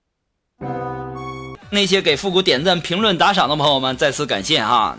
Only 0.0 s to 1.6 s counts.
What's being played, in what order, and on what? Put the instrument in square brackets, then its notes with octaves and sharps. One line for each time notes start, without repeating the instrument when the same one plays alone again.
[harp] C2 G6 C#7 [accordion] B3
[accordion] C#6